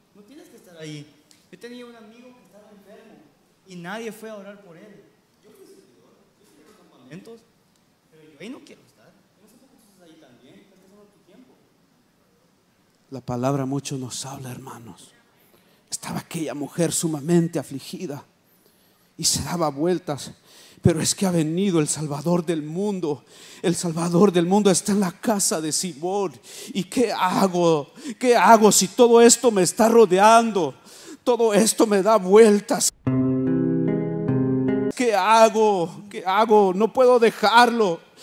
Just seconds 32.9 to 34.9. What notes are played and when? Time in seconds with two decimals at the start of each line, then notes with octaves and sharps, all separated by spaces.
33.07 C3
33.47 E3
33.88 G#3
34.28 C3
34.68 G#3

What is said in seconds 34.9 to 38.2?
¿Qué hago? ¿Qué hago? No puedo dejarlo.